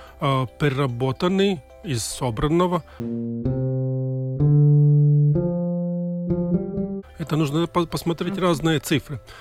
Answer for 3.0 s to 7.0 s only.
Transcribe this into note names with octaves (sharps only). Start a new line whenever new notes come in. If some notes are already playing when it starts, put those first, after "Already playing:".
Already playing: A#2
C3
D3
F3
F3
G3
G3